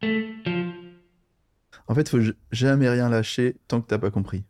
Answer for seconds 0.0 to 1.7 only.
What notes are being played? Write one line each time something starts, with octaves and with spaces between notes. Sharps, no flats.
A3
F3